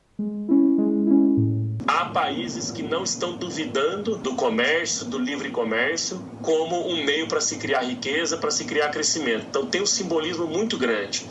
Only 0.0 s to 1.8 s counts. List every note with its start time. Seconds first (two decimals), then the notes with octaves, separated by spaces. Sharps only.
0.19 G#3
0.49 C#4 E4
0.78 G#3
1.07 C#4 E4
1.37 A2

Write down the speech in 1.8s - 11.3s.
há países que não estão duvidando do comércio, do livre comércio, como um meio para se criar riqueza, para se criar crescimento. Então, tem um simbolismo muito grande.